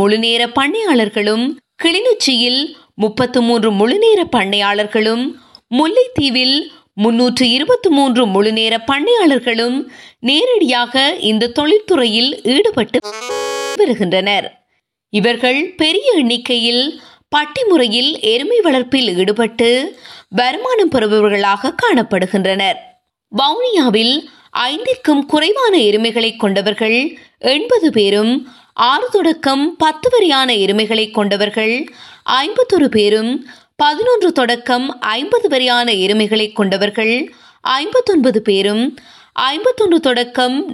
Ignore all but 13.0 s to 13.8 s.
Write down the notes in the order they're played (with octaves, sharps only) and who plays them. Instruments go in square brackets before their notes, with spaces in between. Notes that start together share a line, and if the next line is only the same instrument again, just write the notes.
[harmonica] G#3
A3
B3
[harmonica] C#4 [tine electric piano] G#4 B4